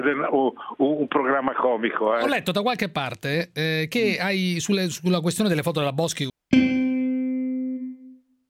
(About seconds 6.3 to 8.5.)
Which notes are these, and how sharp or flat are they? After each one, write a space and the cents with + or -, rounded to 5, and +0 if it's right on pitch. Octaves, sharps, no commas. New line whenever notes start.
C4 -25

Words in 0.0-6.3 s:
un- un programma comico. eh. Ho letto da qualche parte eh, che hai sulle- sulla questione delle foto della Boschi,